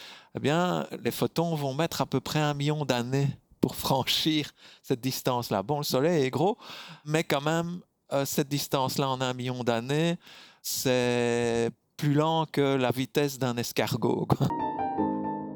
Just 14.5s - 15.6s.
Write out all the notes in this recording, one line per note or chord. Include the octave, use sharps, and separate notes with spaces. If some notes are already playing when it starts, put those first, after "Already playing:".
Already playing: D3 F#3 B3 D#4 A#5
A5
G5
D#3 G#3 C4 D#4 A5
A5